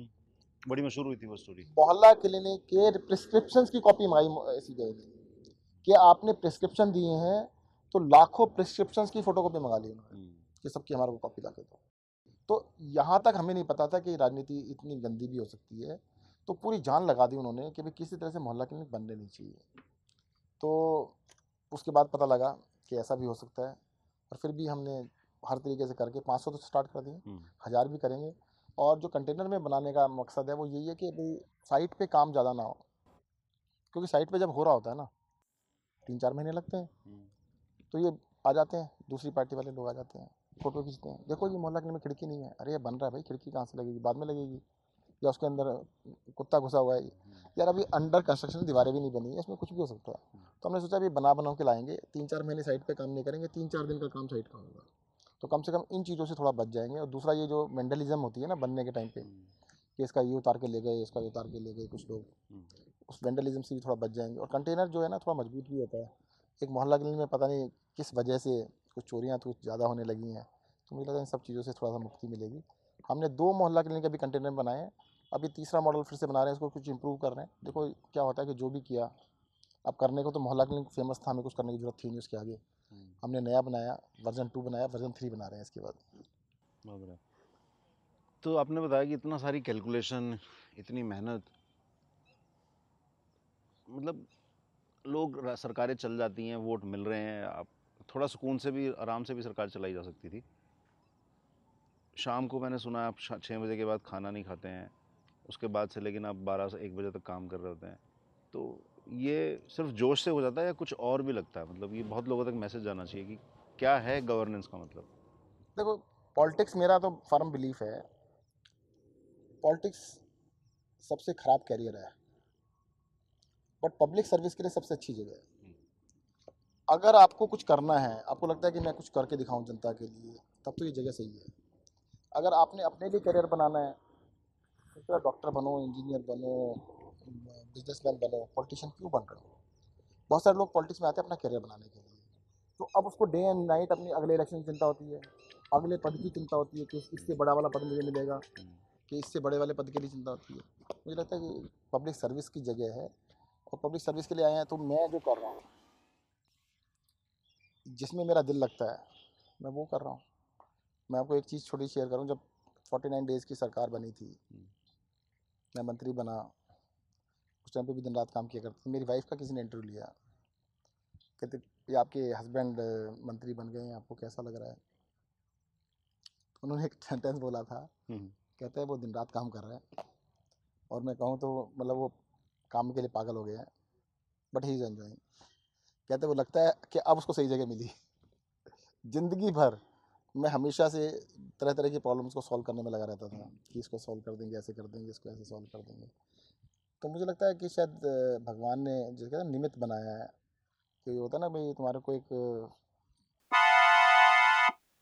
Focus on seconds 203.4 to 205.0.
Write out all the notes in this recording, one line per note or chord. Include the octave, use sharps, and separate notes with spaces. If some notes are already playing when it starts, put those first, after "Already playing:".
F5 F#5 A5 B5 C6 D#6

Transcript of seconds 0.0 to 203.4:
बड़ी मशहूर हुई थी वो स्टोरी मोहल्ला क्लिनिक के प्रिस्क्रिप्शन की कॉपी मंगाई सीबीआई ने। कि आपने प्रिस्क्रिप्शन दिए हैं तो लाखों प्रिस्क्रिप्शन की फ़ोटो कॉपी मंगा ली उन्होंने। कि सबकी हमारे को कॉपी ला के दो। तो यहाँ तक हमें नहीं पता था कि राजनीति इतनी गंदी भी हो सकती है। तो पूरी जान लगा दी उन्होंने कि भाई किसी तरह से मोहल्ला क्लिनिक बनने नहीं चाहिए। तो उसके बाद पता लगा कि ऐसा भी हो सकता है और फिर भी हमने हर तरीके से करके 500 तो स्टार्ट कर दिए। हज़ार भी करेंगे और जो कंटेनर में बनाने का मकसद है वो यही है कि भाई साइट पे काम ज़्यादा ना हो क्योंकि साइट पे जब हो रहा होता है ना तीन चार महीने लगते हैं। तो ये आ जाते हैं दूसरी पार्टी वाले लोग आ जाते हैं। फ़ोटो खींचते हैं। देखो ये मोहल्ला में खिड़की नहीं है। अरे ये बन रहा है भाई खिड़की कहाँ से लगेगी? बाद में लगेगी। या उसके अंदर कुत्ता घुसा हुआ है। यार अभी अंडर कंस्ट्रक्शन दीवारें भी नहीं बनी है। इसमें कुछ भी हो सकता है। तो हमने सोचा अभी बना बना के लाएँगे। तीन चार महीने साइट पे काम नहीं करेंगे। तीन चार दिन का काम साइट का होगा। तो कम से कम इन चीज़ों से थोड़ा बच जाएँगे। और दूसरा ये जो मेंटलिज्म होती है ना बनने के टाइम पे कि इसका ये उतार के ले गए इसका ये उतार के ले गए कुछ लोग। उस वेंडलिज्म से भी थोड़ा बच जाएँगे। और कंटेनर जो है ना थोड़ा मज़बूत भी होता है। एक मोहल्ला क्लिनिक में पता नहीं किस वजह से कुछ चोरियाँ तो कुछ ज़्यादा होने लगी हैं। तो मुझे लगा इन सब चीज़ों से थोड़ा सा मुक्ति मिलेगी। हमने दो मोहल्ला क्लिनिक अभी कंटेनर बनाए हैं। अभी तीसरा मॉडल फिर से बना रहे हैं इसको कुछ इंप्रूव कर रहे हैं। देखो क्या होता है कि जो भी किया अब करने को तो मोहल्ला क्लिनिक फ़ेमस था हमें कुछ करने की ज़रूरत थी नहीं उसके आगे। हमने नया बनाया वर्जन टू बनाया वर्जन थ्री बना रहे हैं इसके बाद। तो आपने बताया कि इतना सारी कैलकुलेशन इतनी मेहनत मतलब लोग सरकारें चल जाती हैं वोट मिल रहे हैं आप थोड़ा सुकून से भी, आराम से भी सरकार चलाई जा सकती थी। शाम को मैंने सुना आप छः बजे के बाद खाना नहीं खाते हैं, उसके बाद से लेकिन आप बारह से एक बजे तक काम कर रहे होते हैं। तो ये सिर्फ़ जोश से हो जाता है या कुछ और भी लगता है? मतलब ये बहुत लोगों तक मैसेज जाना चाहिए कि क्या है गवर्नेंस का मतलब? देखो पॉलिटिक्स मेरा तो फर्म बिलीफ है। पॉलिटिक्स सबसे ख़राब कैरियर है। बट पब्लिक सर्विस के लिए सबसे अच्छी जगह है। अगर आपको कुछ करना है, आपको लगता है कि मैं कुछ करके दिखाऊँ जनता के लिए, तब तो ये जगह सही है। अगर आपने अपने लिए करियर बनाना है तो फिर डॉक्टर बनो, इंजीनियर बनो, बिजनेसमैन बनो, पॉलिटिशियन क्यों बन रहे हो? बहुत सारे लोग पॉलिटिक्स में आते हैं अपना करियर बनाने के लिए। तो अब उसको डे एंड नाइट अपनी अगले इलेक्शन की चिंता होती है, अगले पद की चिंता होती है कि इससे बड़ा वाला पद मुझे मिलेगा, कि इससे बड़े वाले पद के लिए चिंता होती है। मुझे लगता है कि पब्लिक सर्विस की जगह है, और पब्लिक सर्विस के लिए आए हैं तो मैं जो कर रहा हूँ जिसमें मेरा दिल लगता है मैं वो कर रहा हूँ। मैं आपको एक चीज़ छोटी शेयर करूँ जब 49 डेज़ की सरकार बनी थी मैं मंत्री बना उस टाइम पे भी दिन रात काम किया करता था। मेरी वाइफ का किसी ने इंटरव्यू लिया। कहते ये आपके हस्बैंड मंत्री बन गए हैं आपको कैसा लग रहा है? तो उन्होंने एक सेंटेंस बोला था हम्म, कहते हैं वो दिन रात काम कर रहे हैं। और मैं कहूँ तो मतलब वो काम के लिए पागल हो गए हैं बट ही इज़ एंजॉइंग कहते हैं वो लगता है कि अब उसको सही जगह मिली। ज़िंदगी भर मैं हमेशा से तरह तरह की प्रॉब्लम्स को सॉल्व करने में लगा रहता था कि इसको सॉल्व कर देंगे, ऐसे कर देंगे, इसको ऐसे सॉल्व कर देंगे। तो मुझे लगता है कि शायद भगवान ने जिसका कहते निमित्त बनाया है कि होता है ना, भाई, तुम्हारे को एक